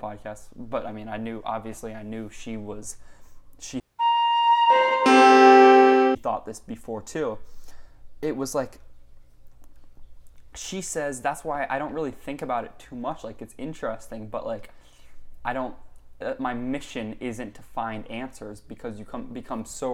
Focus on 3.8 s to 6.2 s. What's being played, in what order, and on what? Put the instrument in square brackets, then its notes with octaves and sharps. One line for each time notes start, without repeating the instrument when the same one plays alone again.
[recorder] A#5
[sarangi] C5
[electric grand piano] C4 [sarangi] G4 [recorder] A4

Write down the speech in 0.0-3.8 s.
podcast. But I mean, I knew obviously I knew she was she